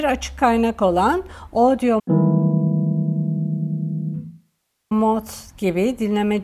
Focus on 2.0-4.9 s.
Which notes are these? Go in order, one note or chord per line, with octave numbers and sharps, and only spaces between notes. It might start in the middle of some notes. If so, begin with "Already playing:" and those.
D#3 E3 F#3 G3 A3 B3